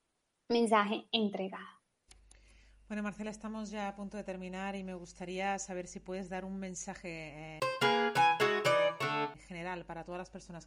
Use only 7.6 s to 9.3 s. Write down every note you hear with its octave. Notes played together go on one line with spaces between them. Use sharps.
C5
A#3 G#4 B4
E3 G#5
G#3 D#4 E4 F#4
E3 D#4 D5
D3 A3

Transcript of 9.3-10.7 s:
eh, general para todas las personas